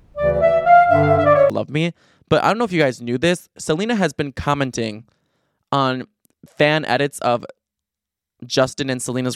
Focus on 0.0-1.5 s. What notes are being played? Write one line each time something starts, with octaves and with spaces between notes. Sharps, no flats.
D2 C#3 E3 D5
D5
E5
F5
G2 D3 E5
F5
E5
E5
D5
C#5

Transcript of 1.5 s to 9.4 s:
Love Me, but I don't know if you guys knew this. Selena has been commenting on fan edits of Justin and Selena's